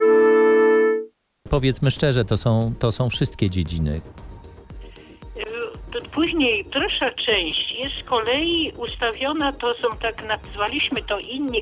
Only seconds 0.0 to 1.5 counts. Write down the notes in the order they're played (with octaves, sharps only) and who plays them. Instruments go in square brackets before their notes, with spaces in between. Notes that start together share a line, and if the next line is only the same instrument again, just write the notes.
[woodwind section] A#3 D4 E4 A4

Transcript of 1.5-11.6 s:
powiedzmy szczerze, to są, to są wszystkie dziedziny. Później dalsza część jest z kolei ustawiona, to są tak nazwaliśmy to inni,